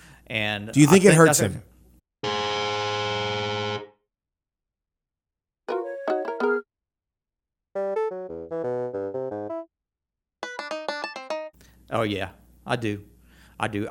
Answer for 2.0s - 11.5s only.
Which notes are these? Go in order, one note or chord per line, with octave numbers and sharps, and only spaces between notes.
G#4 C5
F4 F#4 A#4 B4
C#5
D#4 F#4
E4 A#4
B3 G#4 A#4 F6
G3
A4
F#3
E2
E3
B2
G2
C3
G#2
E4
B4
D4
D#4
D4
A5
C4
D#4